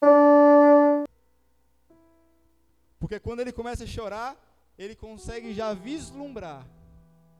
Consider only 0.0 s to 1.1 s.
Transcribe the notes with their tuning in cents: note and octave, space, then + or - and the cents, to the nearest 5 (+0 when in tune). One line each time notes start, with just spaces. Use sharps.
D4 -20